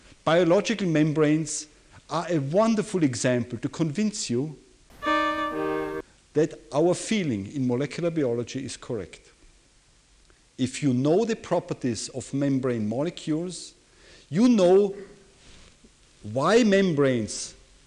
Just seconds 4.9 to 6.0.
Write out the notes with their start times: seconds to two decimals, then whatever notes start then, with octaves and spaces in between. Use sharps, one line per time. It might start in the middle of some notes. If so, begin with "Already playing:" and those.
5.03 D#4 D5
5.52 D#3 G4